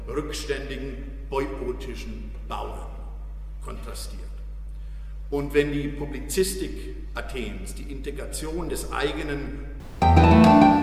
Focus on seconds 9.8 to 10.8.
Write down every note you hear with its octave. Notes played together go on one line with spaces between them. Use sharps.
E2 G5
E3 G5
A5
A3
D4 G5
G5